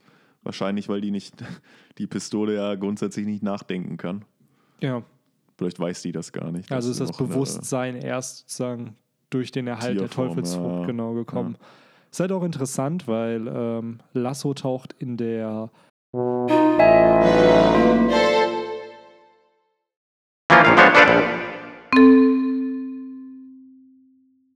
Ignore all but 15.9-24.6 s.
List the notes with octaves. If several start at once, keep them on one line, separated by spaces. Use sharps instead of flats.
B2
D#4 F4
A1 D#5 E5 G#5
F#3 D#4 B4
A#3 F4
A4 C5 D5
E3 F3 A#3 C#4 F4
A#1 A#2 F5
F3 G#3 B3 D4 C5 C#5
D4 A4 B4 C5 D5 F5
A#1
C4 A4